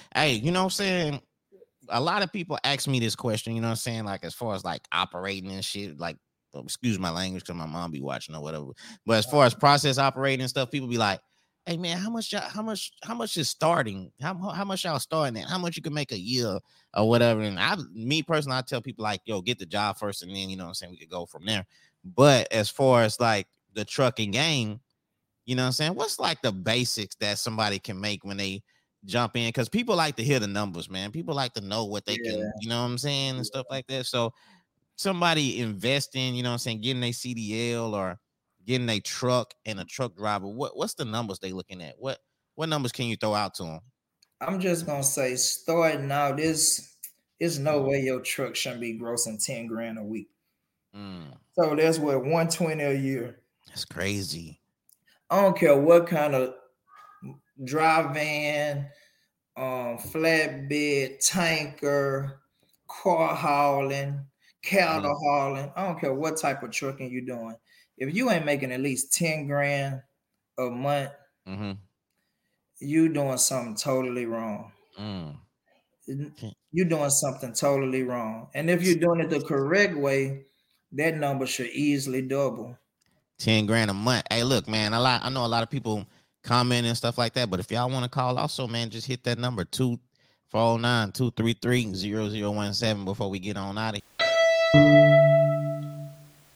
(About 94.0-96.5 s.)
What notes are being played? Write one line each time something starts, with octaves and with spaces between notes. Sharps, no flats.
E5
D3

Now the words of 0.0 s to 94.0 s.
Hey, you know what I'm saying? A lot of people ask me this question. You know what I'm saying? Like as far as like operating and shit, like oh, excuse my language because my mom be watching or whatever. But as far as uh-huh. process operating and stuff, people be like, hey man, how much y'all, how much how much is starting? How how much y'all starting at? How much you can make a year or whatever? And I me personally, I tell people like, yo, get the job first, and then you know what I'm saying we could go from there. But as far as like the trucking game, you know what I'm saying? What's like the basics that somebody can make when they jump in? Because people like to hear the numbers, man. People like to know what they yeah. can, you know what I'm saying, and stuff like that. So somebody investing, you know what I'm saying, getting a CDL or getting a truck and a truck driver, what what's the numbers they looking at? What what numbers can you throw out to them? I'm just gonna say, starting out, this there's no way your truck shouldn't be grossing 10 grand a week. Mm. So that's what 120 a year. That's crazy. I don't care what kind of drive van, um, flatbed, tanker, car hauling, cattle mm. hauling. I don't care what type of trucking you're doing if you ain't making at least 10 grand a month, mm-hmm. you doing something totally wrong. Mm. You're doing something totally wrong. And if you're doing it the correct way, that number should easily double. 10 grand a month. Hey, look, man, a lot I know a lot of people comment and stuff like that. But if y'all want to call also, man, just hit that number two four nine two three three zero zero one seven before we get on out of